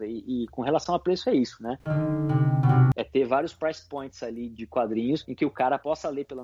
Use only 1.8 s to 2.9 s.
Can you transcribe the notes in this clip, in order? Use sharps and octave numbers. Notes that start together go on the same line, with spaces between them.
D3 D#3
C3
B2
C3